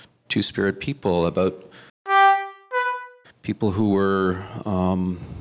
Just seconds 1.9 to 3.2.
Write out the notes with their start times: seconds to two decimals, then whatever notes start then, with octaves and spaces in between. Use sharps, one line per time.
2.08 G4
2.73 B4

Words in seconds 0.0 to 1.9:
two spirit people, about